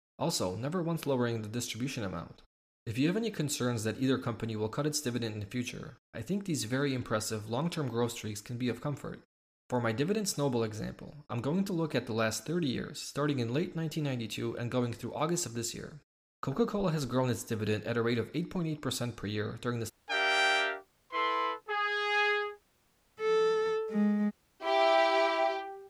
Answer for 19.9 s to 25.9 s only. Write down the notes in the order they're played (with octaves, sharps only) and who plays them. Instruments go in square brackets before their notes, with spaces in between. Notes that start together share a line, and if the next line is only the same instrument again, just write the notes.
[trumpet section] D4 G4 A#4 E5 F5 G5
E4 A4 B4 C6
G#4
[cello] A4
G#3
[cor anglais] E4 [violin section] G4 [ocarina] E5